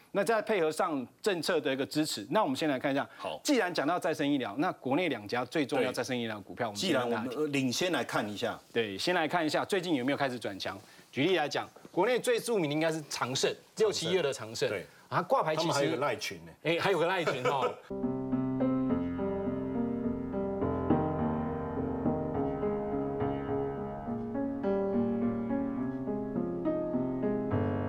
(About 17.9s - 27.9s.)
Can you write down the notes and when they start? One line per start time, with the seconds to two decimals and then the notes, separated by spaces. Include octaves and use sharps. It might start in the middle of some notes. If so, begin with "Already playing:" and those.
Already playing: C3 G3 C4
18.03 C3
18.32 C3
18.60 C4
18.89 F2
19.18 G3
19.46 C3
19.74 A#3
20.03 F2
20.33 G3
20.62 F1
20.90 D#3
21.18 D#2
21.47 A#3
21.76 F1
22.05 D#3
22.34 C#2
22.62 G#3
22.91 C#3
23.20 C#2
23.48 C#2
23.77 G#3
24.06 A#2
24.34 C#4
24.63 G3
24.93 A#2
25.22 A#2
25.49 C#4
25.78 C3
26.07 G#3
26.35 F3
26.65 D#4
26.93 C3
27.22 G#3
27.51 G1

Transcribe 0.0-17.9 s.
那再配合上政策的一个支持，那我们先来看一下。好，既然讲到再生医疗，那国内两家最重要再生医疗股票，我们既然我们领先来看一下，对，先来看一下最近有没有开始转强。举例来讲，国内最著名的应该是长盛六七月的长盛，对啊，挂牌其实还有个赖群呢，哎，还有个赖群哦。